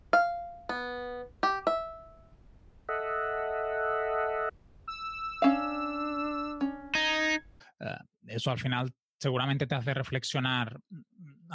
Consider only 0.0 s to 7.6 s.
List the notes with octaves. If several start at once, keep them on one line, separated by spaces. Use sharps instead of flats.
F5
B3
G4
E5
A4 D#5 E5 F#5
E6
C#4 D4 F5
C#4
D#4 G#6